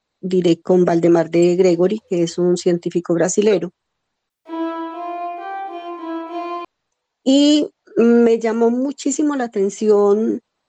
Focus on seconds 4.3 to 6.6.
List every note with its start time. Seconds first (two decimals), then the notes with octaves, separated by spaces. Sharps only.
4.47 E4
4.93 F4
5.38 G4
5.68 F4
5.99 E4
6.29 F4